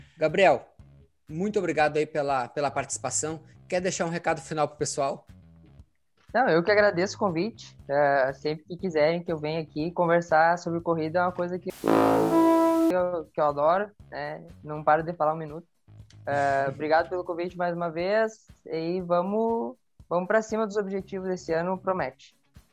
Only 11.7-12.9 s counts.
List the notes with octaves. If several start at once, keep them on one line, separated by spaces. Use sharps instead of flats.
A1
E4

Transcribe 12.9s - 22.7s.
eu, que eu adoro. né? Não paro de falar um minuto. É, obrigado pelo convite mais uma vez. E vamos, vamos para cima dos objetivos desse ano, promete.